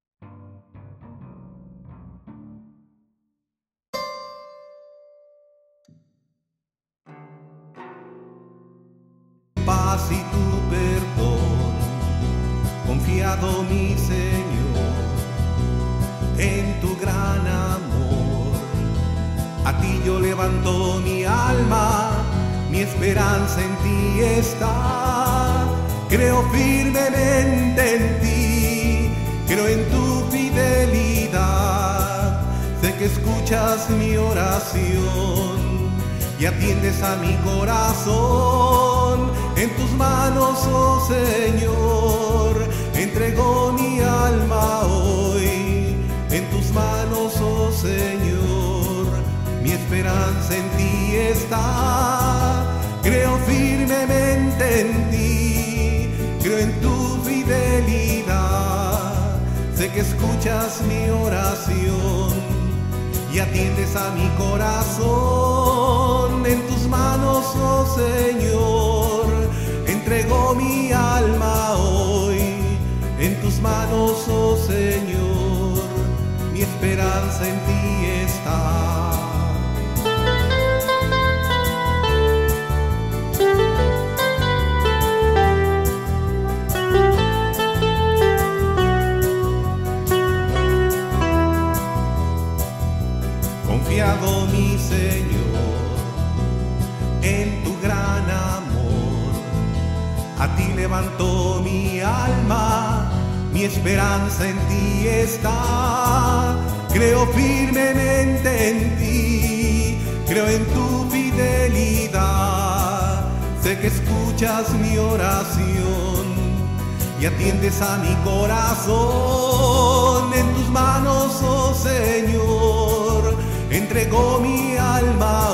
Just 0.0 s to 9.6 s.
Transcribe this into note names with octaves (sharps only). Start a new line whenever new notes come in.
G2 A#2 D3
G1 C2 G2 B2
G1 C2 D3 A#3
E1 B1 C3
B1 F2 G#2 B2
D1 A3 D4
C5 D5
D#2 D3
B2 F3 F#4 D5 A#5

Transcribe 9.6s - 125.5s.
paz y tu perdón. Confiado, mi Señor, en tu gran amor. A ti yo levanto mi alma, mi esperanza en ti está. Creo firmemente en ti, creo en tu fidelidad. Sé que escuchas mi oración y atiendes a mi corazón. En tus manos, oh Señor, entrego mi alma hoy. En tus manos, oh Señor, mi esperanza en ti está. Creo firmemente en ti, creo en tu fidelidad. Sé que escuchas mi oración y atiendes a mi corazón. En tus manos, oh Señor, entrego mi alma hoy. En tus manos, oh Señor, mi esperanza en ti está. Mi Señor en tu gran amor, a ti levanto mi alma, mi esperanza en ti está. Creo firmemente en ti, creo en tu fidelidad. Sé que escuchas mi oración y atiendes a mi corazón. En tus manos, oh Señor, entrego mi alma